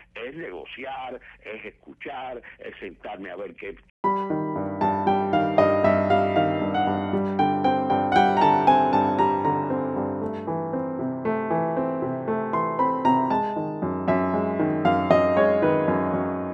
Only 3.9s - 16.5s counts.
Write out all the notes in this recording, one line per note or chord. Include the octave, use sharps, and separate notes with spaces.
G3 B5
D#3
G2
G2 A5
G3 G5
D#3 F5
G2 D#5
G2 E5
G3 F5
D#3 F5
G2
F#5
G2
G3
D3 G5
C4 G5
G2 G5
F#5
G3 G5
A#5
D3 A5
C4 G#5
G2 A5
G3 A#5
D3 A#5
C4
G2
A3
E3
C4
C3
A3
E3
C4
C3
A3
E3 C6
C4 B5
C3 A#5
G#3 A5
D#3
F#2
F#2 E5
G#3
D#3
F#2 F5
F#2 D#5
G#3 C#5
D#3 B4
F#2
F#2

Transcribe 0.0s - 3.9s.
es negociar, es escuchar, es sentarme a ver qué,